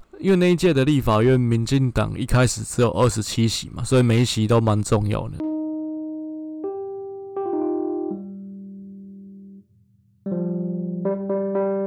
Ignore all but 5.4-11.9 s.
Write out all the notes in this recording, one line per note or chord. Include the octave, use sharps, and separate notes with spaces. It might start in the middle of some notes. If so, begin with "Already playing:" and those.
Already playing: D#4
G4
G4
F4
D#4
F4
G3
G3
F3
G3
G3
G3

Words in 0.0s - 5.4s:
因为那一届的立法院，民进党一开始只有二十七席嘛，所以每一席都蛮重要的。